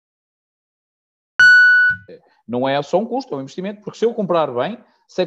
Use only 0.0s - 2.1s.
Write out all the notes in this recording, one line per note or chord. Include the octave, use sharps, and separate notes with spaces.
F#6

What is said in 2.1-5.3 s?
não é só um custo, é um investimento, porque se eu comprar bem, se a